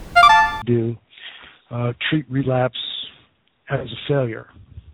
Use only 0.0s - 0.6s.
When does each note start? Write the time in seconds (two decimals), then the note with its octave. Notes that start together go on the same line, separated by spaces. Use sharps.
0.16 F5
0.23 D6
0.29 A5